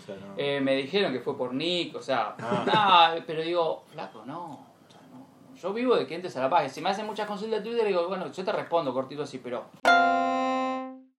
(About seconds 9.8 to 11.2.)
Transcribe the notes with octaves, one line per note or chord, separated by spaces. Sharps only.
B2 C4 F5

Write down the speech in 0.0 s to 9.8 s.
O sea, no. Eh, me dijeron que fue por Nick, o sea, Ah. no, pero digo, flaco, no. Yo vivo de que entres a la página. Si me hacen muchas consultas de Twitter, digo, bueno, yo te respondo cortito así, pero